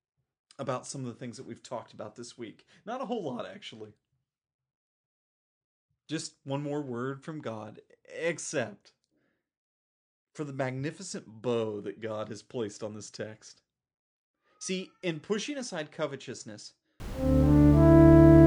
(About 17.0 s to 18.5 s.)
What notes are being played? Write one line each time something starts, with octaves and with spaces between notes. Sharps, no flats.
D2 D3 C4
D4
E4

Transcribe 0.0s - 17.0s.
about some of the things that we've talked about this week. Not a whole lot, actually. Just one more word from God, except for the magnificent bow that God has placed on this text. See, in pushing aside covetousness,